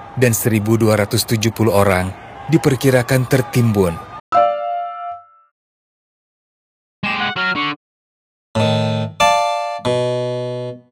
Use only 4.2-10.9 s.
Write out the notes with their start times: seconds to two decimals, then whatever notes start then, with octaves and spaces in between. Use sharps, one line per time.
4.32 D5 F5 E6
7.04 G#3 G4 E7
7.19 F#5
7.36 F#3 F#4 F6
7.55 D3 C#6
8.55 A2 D#3
9.20 D5 F5 A5
9.85 B2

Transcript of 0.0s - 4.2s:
dan 1.270 orang diperkirakan tertimbun